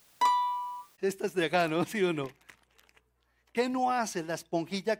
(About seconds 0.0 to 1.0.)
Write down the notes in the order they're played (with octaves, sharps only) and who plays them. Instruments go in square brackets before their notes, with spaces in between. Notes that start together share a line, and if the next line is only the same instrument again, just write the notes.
[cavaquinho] B5 D6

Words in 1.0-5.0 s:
estas de acá, ¿no? ¿Sí o no? ¿Qué no haces? La esponjilla